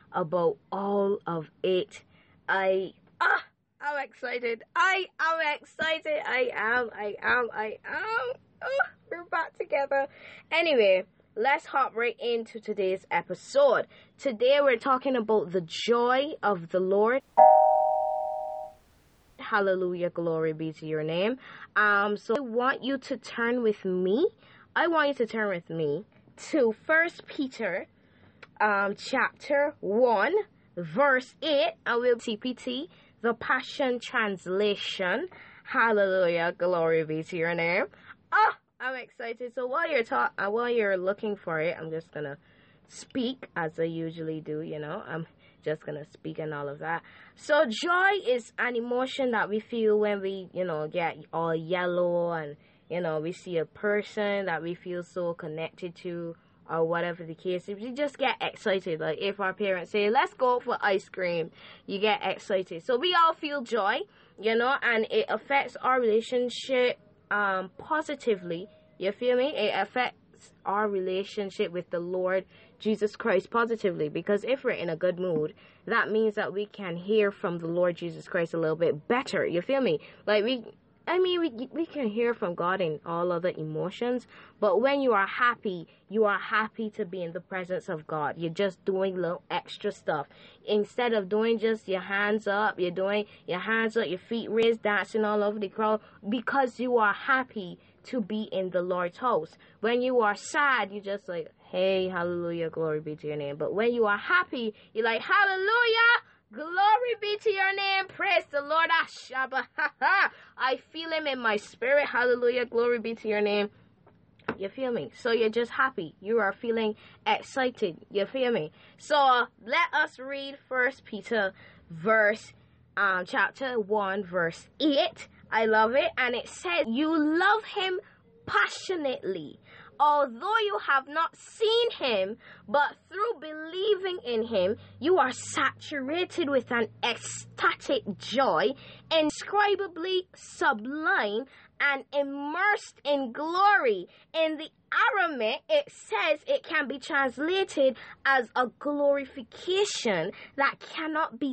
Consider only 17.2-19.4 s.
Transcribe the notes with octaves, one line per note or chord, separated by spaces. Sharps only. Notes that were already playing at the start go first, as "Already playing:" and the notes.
D#5 F#5 G5 A#5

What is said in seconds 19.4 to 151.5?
Hallelujah. Glory be to your name. Um, so I want you to turn with me. I want you to turn with me to First Peter, um, chapter one, verse eight. I will TPT, the Passion Translation. Hallelujah. Glory be to your name. Ah, I'm excited. So while you're talk, uh, while you're looking for it, I'm just gonna speak as I usually do, you know. I'm just gonna speak and all of that. So joy is an emotion that we feel when we, you know, get all yellow and you know, we see a person that we feel so connected to or whatever the case. If you just get excited, like if our parents say, let's go for ice cream, you get excited. So we all feel joy, you know, and it affects our relationship um positively. You feel me? It affects our relationship with the Lord Jesus Christ positively because if we're in a good mood, that means that we can hear from the Lord Jesus Christ a little bit better. You feel me? Like we I mean, we we can hear from God in all other emotions, but when you are happy, you are happy to be in the presence of God. You're just doing little extra stuff instead of doing just your hands up. You're doing your hands up, your feet raised, dancing all over the crowd because you are happy to be in the Lord's house. When you are sad, you just like, hey, hallelujah, glory be to your name. But when you are happy, you're like, hallelujah, glory be to your name, praise the Lord, Ashaba, I feel him in my spirit, hallelujah, glory be to your name. You feel me? So you're just happy. You are feeling excited. You feel me? So let us read First Peter verse um chapter 1 verse 8. I love it and it says you love him passionately although you have not seen him, but through believing in him, you are saturated with an ecstatic joy, indescribably sublime, and immersed in glory. In the Aramaic, it says it can be translated as a glorification that cannot be